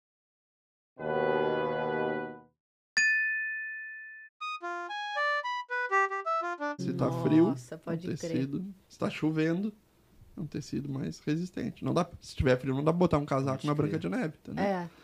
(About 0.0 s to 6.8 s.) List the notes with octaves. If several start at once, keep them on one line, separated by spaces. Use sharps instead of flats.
D#2 B2 B4
A6 D#7
D#6
F4
G#5
D5
B5
B4
G4
G4
E5
F4
D4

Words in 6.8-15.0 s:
Se tá frio, Nossa, pode é um crer. tecido. Se tá chovendo, é um tecido mais resistente. Não dá, se tiver frio, não dá pra botar um casaco Pode na crer. Branca de Neve, entendeu? É.